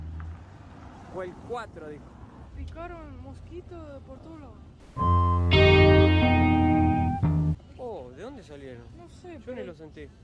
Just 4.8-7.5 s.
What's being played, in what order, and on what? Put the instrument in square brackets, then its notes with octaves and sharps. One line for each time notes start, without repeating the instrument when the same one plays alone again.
[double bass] F2 [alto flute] C6
[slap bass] G1 A2 [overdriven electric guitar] D#4 [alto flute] G4
[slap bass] E1 G2 B3 [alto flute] G5
[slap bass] E2 D#3 D4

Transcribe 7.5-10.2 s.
Oh, ¿de dónde salieron? No sé, Yo ni pero, lo sentí.